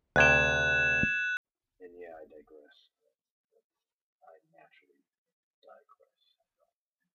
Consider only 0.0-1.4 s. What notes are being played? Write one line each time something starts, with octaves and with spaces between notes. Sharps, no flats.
D2 C3 G5 F#6 G#6 E7